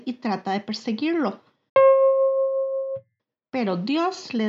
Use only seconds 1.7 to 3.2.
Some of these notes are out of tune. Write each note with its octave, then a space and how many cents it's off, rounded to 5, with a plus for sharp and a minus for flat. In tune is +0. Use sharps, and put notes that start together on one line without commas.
C5 +45